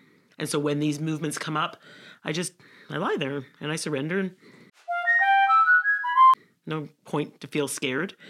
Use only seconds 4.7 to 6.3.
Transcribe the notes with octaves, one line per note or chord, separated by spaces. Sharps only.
F5
A#6
G5
E6
F#6
G#6
B5
C6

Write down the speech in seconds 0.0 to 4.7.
And so when these movements come up, I just I lie there and I surrender and